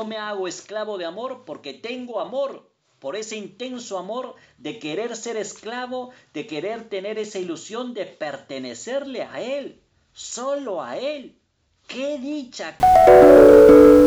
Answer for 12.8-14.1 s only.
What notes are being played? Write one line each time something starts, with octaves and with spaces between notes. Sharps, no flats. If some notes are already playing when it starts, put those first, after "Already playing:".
F#5
E5
F#4 B4 D5
D4
C#5
A4
B4
A4
D4 B4
D4